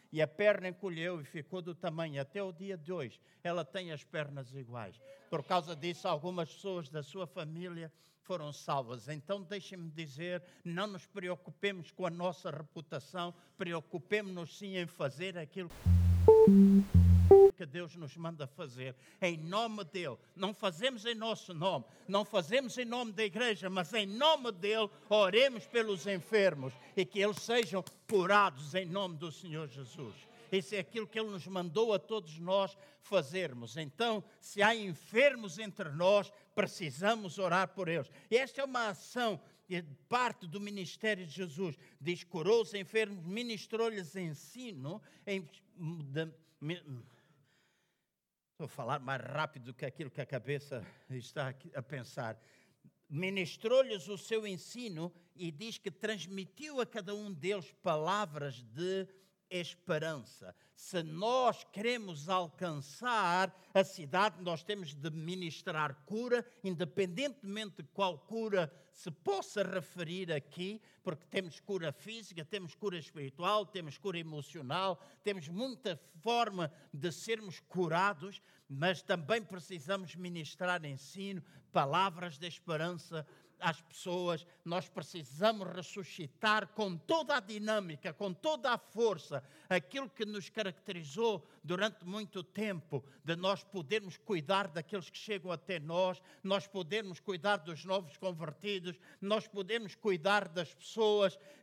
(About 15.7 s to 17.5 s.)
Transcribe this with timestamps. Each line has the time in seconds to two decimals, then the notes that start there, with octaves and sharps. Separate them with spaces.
15.86 F2
16.28 A4
16.47 G3
16.94 F2
17.31 G4